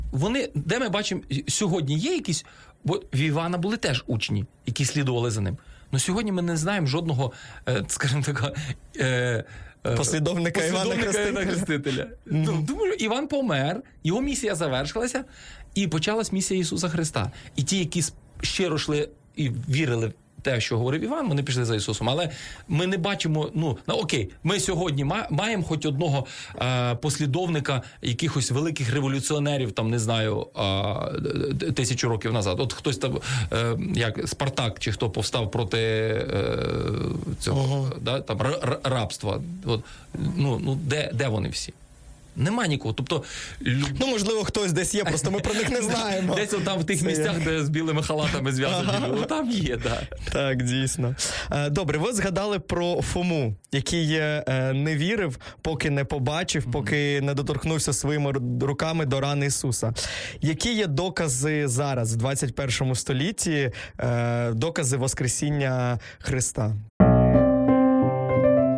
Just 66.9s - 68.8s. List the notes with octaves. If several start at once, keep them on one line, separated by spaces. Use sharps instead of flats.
B1
C4 D5
C4
C3
C5
C3
D5
E5